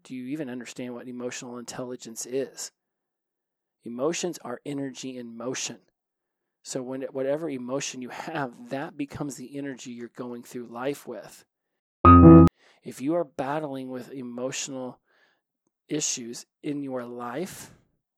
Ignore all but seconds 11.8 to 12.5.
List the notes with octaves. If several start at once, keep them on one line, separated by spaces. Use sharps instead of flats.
F2 D#6
E3